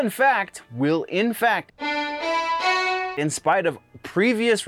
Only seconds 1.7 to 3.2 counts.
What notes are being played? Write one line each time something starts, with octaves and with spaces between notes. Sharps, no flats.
D4
E4
F#4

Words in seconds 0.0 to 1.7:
in fact, will in fact,